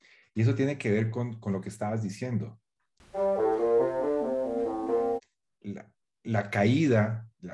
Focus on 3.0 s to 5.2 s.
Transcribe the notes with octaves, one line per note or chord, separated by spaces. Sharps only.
G3 D5
A2 A4
G4
A4
A#2 F4
C3 F4
D3 D4
C3 A#3
C4
A#2
C4
A2
A#2 C4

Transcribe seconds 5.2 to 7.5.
La, la caída